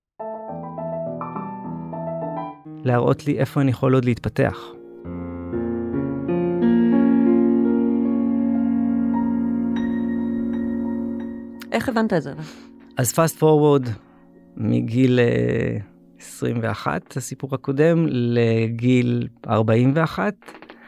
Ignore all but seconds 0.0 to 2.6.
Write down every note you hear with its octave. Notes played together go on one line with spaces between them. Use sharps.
A3 E5 A5
E5 A5
E2 D5 G5
G5 B5
E2 E5 A5
E5
B2 D5
A5 D6
G3 A5 D6
E2
E2 E5 A5
E5
D3 E5 A5
G5 B5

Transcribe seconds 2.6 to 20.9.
להראות לי איפה אני יכול עוד להתפתח. איך הבנת את זה? אז פאסט פורוורד מגיל 21 אה, הסיפור הקודם לגיל 41